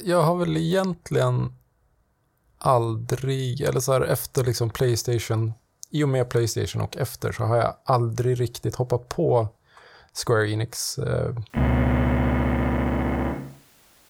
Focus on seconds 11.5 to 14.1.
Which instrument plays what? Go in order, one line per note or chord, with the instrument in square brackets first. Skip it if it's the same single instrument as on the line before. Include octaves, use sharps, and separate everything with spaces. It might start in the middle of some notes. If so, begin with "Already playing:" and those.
[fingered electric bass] C#2 B2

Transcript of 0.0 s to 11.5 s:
jag har väl egentligen aldrig, eller så här efter liksom Playstation, i och med Playstation och efter så har jag aldrig riktigt hoppat på Square Enix eh,